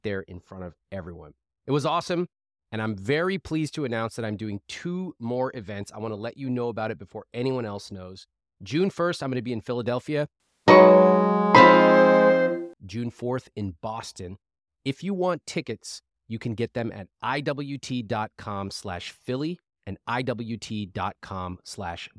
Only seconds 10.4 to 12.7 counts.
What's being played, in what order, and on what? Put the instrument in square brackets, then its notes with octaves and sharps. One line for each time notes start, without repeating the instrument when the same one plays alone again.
[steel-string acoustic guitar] F#3 [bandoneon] G#3 [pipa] D#4 B4 C#6
[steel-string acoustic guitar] F3 C4 D#4 [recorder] C5 [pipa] B5 C6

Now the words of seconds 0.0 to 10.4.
there in front of everyone. It was awesome. And I'm very pleased to announce that I'm doing two more events. I want to let you know about it before anyone else knows. June 1st, I'm going to be in Philadelphia.